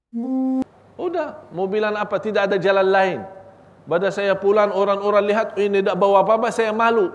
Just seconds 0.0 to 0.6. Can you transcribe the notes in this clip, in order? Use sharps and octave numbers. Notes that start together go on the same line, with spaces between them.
A#3
C4